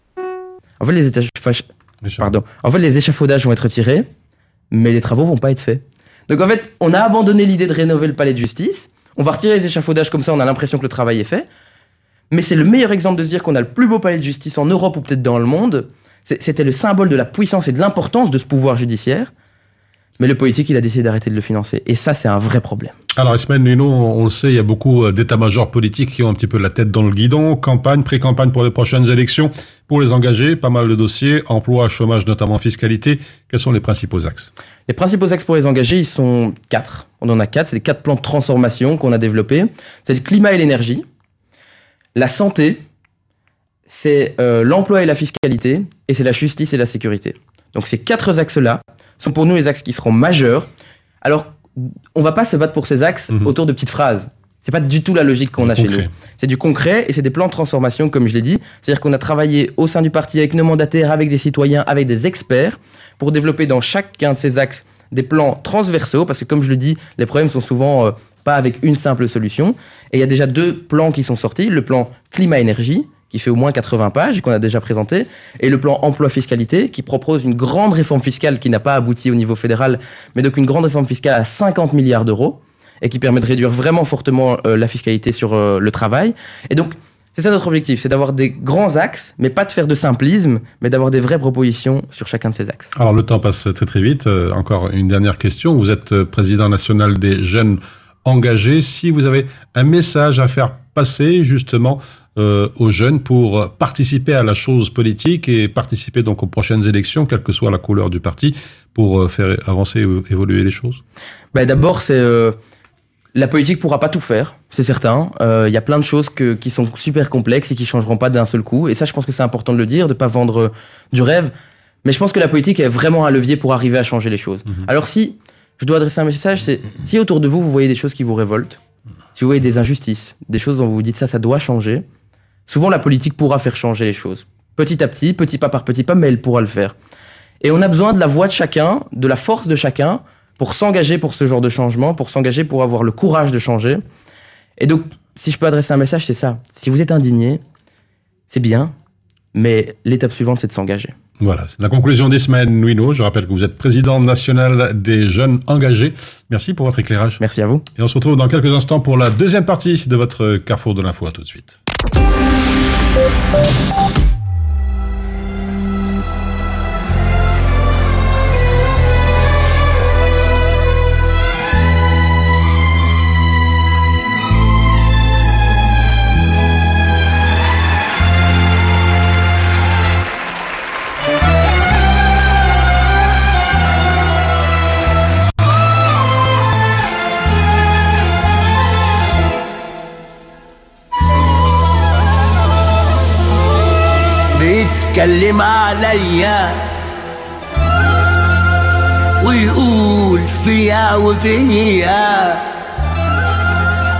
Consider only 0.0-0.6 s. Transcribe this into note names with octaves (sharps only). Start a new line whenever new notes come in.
F#4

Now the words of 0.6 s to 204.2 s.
En fait, les, Pardon. En fait, les échafaudages vont être tirés, mais les travaux vont pas être faits. Donc en fait, on a abandonné l'idée de rénover le palais de justice. On va retirer les échafaudages comme ça, on a l'impression que le travail est fait. Mais c'est le meilleur exemple de se dire qu'on a le plus beau palais de justice en Europe ou peut-être dans le monde. C'était le symbole de la puissance et de l'importance de ce pouvoir judiciaire. Mais le politique, il a décidé d'arrêter de le financer. Et ça, c'est un vrai problème. Alors, Ismaël Nuno, on le sait, il y a beaucoup euh, d'états-majors politiques qui ont un petit peu la tête dans le guidon. Campagne, pré-campagne pour les prochaines élections. Pour les engager, pas mal de dossiers, emploi, chômage, notamment fiscalité. Quels sont les principaux axes? Les principaux axes pour les engager, ils sont quatre. On en a quatre. C'est les quatre plans de transformation qu'on a développés. C'est le climat et l'énergie, la santé, c'est euh, l'emploi et la fiscalité, et c'est la justice et la sécurité. Donc ces quatre axes-là sont pour nous les axes qui seront majeurs. Alors, on va pas se battre pour ces axes mhm. autour de petites phrases. C'est pas du tout la logique qu'on a chez nous. C'est du concret et c'est des plans de transformation, comme je l'ai dit. C'est-à-dire qu'on a travaillé au sein du parti avec nos mandataires, avec des citoyens, avec des experts, pour développer dans chacun de ces axes des plans transversaux, parce que comme je le dis, les problèmes sont souvent euh, pas avec une simple solution. Et il y a déjà deux plans qui sont sortis. Le plan climat-énergie, qui fait au moins 80 pages qu'on a déjà présenté, et le plan emploi-fiscalité, qui propose une grande réforme fiscale qui n'a pas abouti au niveau fédéral, mais donc une grande réforme fiscale à 50 milliards d'euros, et qui permet de réduire vraiment fortement euh, la fiscalité sur euh, le travail. Et donc, c'est ça notre objectif, c'est d'avoir des grands axes, mais pas de faire de simplisme, mais d'avoir des vraies propositions sur chacun de ces axes. Alors le temps passe très très vite. Euh, encore une dernière question. Vous êtes président national des jeunes engagés. Si vous avez un message à faire passer justement euh, aux jeunes pour participer à la chose politique et participer donc aux prochaines élections, quelle que soit la couleur du parti, pour faire avancer évoluer les choses ben D'abord, c'est la politique pourra pas tout faire, c'est certain. Il euh, y a plein de choses que, qui sont super complexes et qui changeront pas d'un seul coup. Et ça, je pense que c'est important de le dire, de pas vendre euh, du rêve. Mais je pense que la politique est vraiment un levier pour arriver à changer les choses. Mhm. Alors si je dois adresser un message, c'est si autour de vous, vous voyez des choses qui vous révoltent, si vous voyez des injustices, des choses dont vous vous dites ça, ça doit changer, souvent la politique pourra faire changer les choses. Petit à petit, petit pas par petit pas, mais elle pourra le faire. Et on a besoin de la voix de chacun, de la force de chacun, pour s'engager pour ce genre de changement, pour s'engager pour avoir le courage de changer. Et donc, si je peux adresser un message, c'est ça. Si vous êtes indigné, c'est bien, mais l'étape suivante, c'est de s'engager. Voilà, c'est la conclusion d'Ismaël Nuino. Je rappelle que vous êtes président national des jeunes engagés. Merci pour votre éclairage. Merci à vous. Et on se retrouve dans quelques instants pour la deuxième partie de votre Carrefour de l'info. À tout de suite. Thank يتكلم عليا ويقول فيا وفيا.